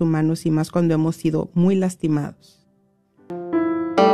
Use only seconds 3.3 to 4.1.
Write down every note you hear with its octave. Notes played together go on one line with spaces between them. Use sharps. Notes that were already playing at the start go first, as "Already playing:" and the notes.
Already playing: F3
E4
G3 A3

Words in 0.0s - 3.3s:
humanos y más cuando hemos sido muy lastimados.